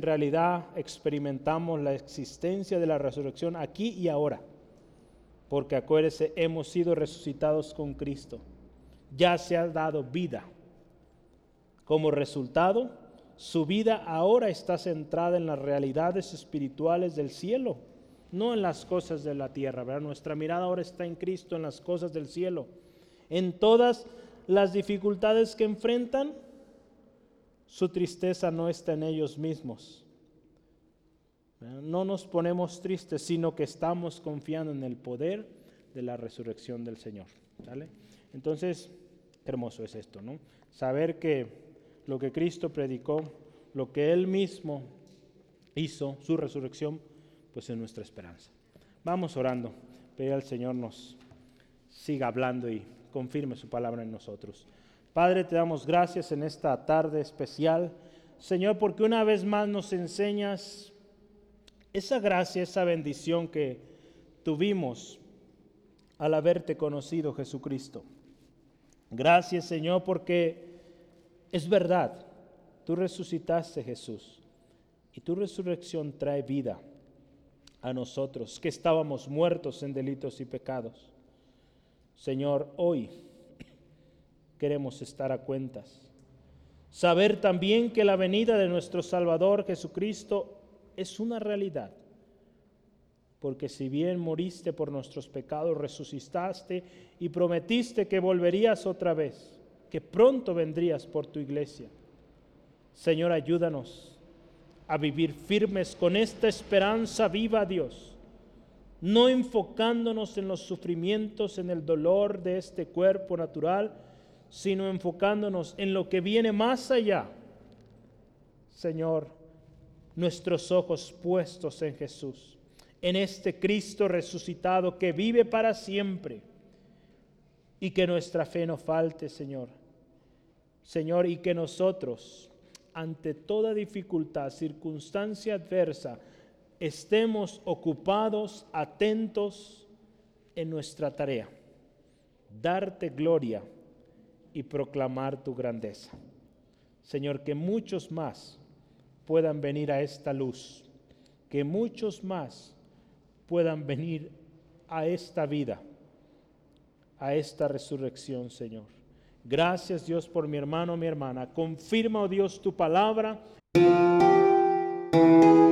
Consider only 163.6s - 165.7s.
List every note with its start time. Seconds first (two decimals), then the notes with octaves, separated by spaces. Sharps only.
163.75 F3
164.20 G4
165.13 E3
165.42 G#4